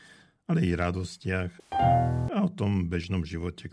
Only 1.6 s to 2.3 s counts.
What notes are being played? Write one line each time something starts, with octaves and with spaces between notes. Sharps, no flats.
G5
E2 B2 F5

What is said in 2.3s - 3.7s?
a o tom bežnom živote,